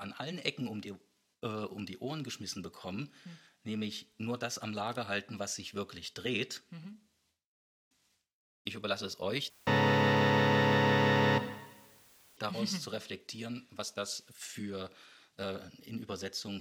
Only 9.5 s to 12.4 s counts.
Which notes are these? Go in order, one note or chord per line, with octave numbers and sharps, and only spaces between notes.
G#2 C#3 B3 A4 A#5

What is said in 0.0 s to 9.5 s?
an allen Ecken um die, äh, um die Ohren geschmissen bekommen, mhm. nämlich nur das am Lager halten, was sich wirklich dreht, mhm. ich überlasse es euch,